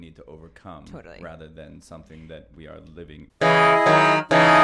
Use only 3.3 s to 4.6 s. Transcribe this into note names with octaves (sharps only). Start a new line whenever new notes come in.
C#3 E3 E4 G#4 D#5
D#3 F#3
C#3 E3 D#4 G#4 D#5 A5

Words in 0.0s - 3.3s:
need to overcome, Totally. rather than something that we are living.